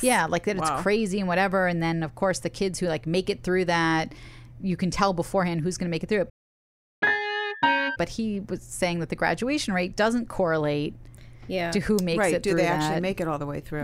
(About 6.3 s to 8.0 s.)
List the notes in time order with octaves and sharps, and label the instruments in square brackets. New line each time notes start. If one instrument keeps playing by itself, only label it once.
[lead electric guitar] G#4 [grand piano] G#6 A6
[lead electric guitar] C#4 [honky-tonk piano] A#5 [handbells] G6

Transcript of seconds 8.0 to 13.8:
But he was saying that the graduation rate doesn't correlate yeah. to who makes right. it Do through they that. actually make it all the way through?